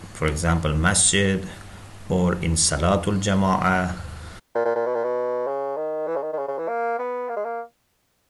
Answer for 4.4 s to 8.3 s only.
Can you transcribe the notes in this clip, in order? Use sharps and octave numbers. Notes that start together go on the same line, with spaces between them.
A#2
A#2
A#2
B2
A#2
B2
C#3
D#3
E3
C#3
D#3
D#3
C#3
C#3
E3
A#3
B3
A#3
G#3
A#3